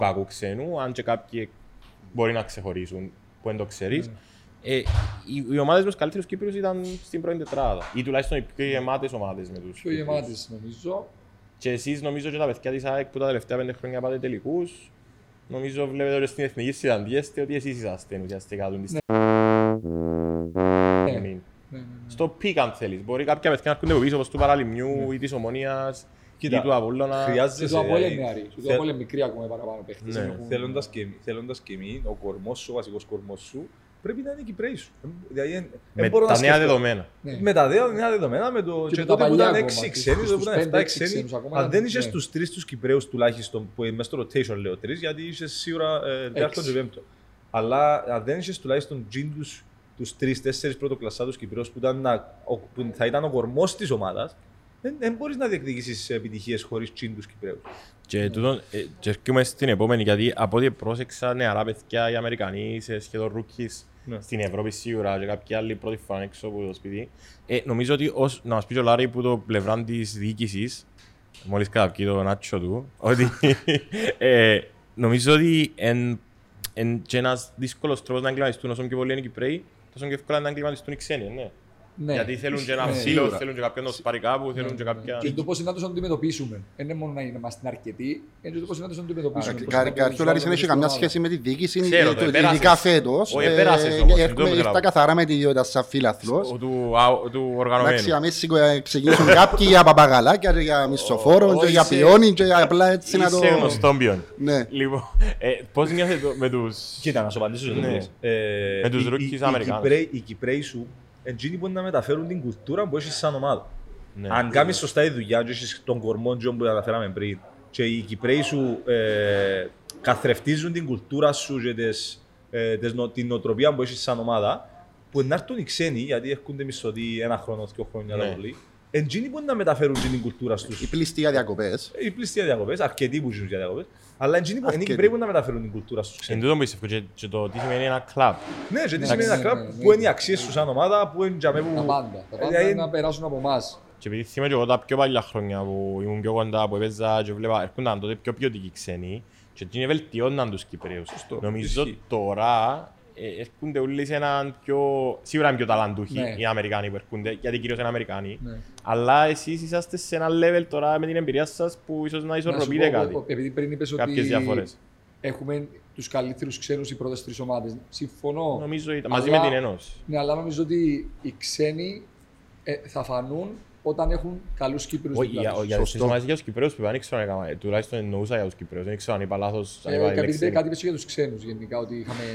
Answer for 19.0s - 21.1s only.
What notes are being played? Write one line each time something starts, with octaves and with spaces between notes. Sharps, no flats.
A2
E2
F#2